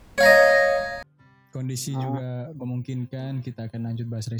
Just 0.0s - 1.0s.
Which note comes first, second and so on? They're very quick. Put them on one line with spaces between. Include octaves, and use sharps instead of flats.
C#5 F5 A#5 D#5